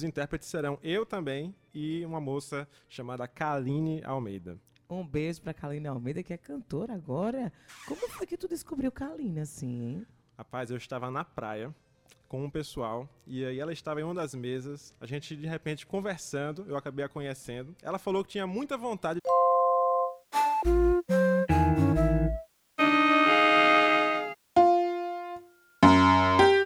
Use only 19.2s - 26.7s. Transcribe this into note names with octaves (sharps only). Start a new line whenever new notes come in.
C5 F5 C6
A5
A1 F4
F#3 C5
E2 D#3 E3 G#5
G2 C#4
A1 E5
D4 D#4 D#5
G#4 F5
F4
F#2
G4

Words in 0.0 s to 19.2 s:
intérpretes serão eu também e uma moça chamada Kaline Almeida. Um beijo pra Kaline Almeida, que é cantora agora. Como foi que tu descobriu Kaline assim, hein? Rapaz, eu estava na praia com um pessoal e aí ela estava em uma das mesas. A gente de repente conversando, eu acabei a conhecendo. Ela falou que tinha muita vontade